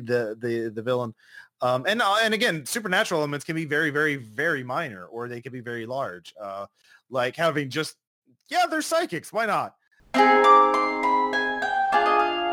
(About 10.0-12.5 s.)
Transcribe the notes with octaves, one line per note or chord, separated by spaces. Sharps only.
C4 D#4 G#4 C6
D6
C6
B5
G#5
G5
D4 F4 G#4 F5
D#5
F5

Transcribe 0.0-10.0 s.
the the, the villain, um, and uh, and again, supernatural elements can be very very very minor, or they can be very large. Uh, like having just yeah, they're psychics. Why not?